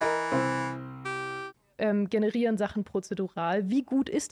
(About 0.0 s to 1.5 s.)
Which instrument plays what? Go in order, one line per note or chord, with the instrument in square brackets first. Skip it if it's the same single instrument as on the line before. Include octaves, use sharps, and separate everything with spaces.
[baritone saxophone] E3 [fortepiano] A#4 D#5
[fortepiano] C2 C4
[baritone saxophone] G4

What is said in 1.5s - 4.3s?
ähm, generieren Sachen prozedural. Wie gut ist